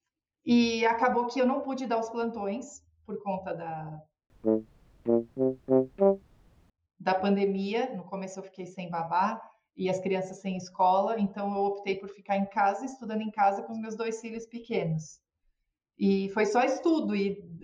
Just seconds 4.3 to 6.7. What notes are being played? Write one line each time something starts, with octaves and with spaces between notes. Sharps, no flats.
A2
A#2
C3
C3
G3